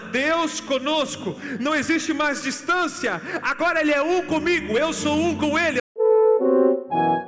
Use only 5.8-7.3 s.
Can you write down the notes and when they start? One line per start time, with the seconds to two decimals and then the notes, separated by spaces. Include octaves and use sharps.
5.98 A4 B4
6.39 B3 C4 F#4 G4 C5 C#5
6.90 F#2 B2 E3 F#4 G#5